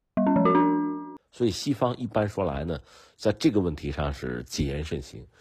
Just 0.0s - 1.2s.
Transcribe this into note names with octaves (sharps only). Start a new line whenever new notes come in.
G3
C#4
F3
F#4
D4